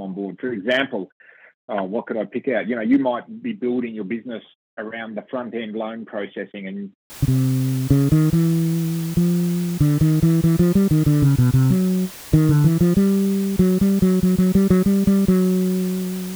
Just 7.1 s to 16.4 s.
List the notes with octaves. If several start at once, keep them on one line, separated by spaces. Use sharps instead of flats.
C#3
C3
C#3
D#3
E3
F3
D3
D#3
E3
E3
F3
G3
D#3
D3
C#3
B2
C3
F#3
D#3
D3
E3
F3
G3
F#3
G3
F#3
F#3
F#3
G3
F#3
G3
G3
F#3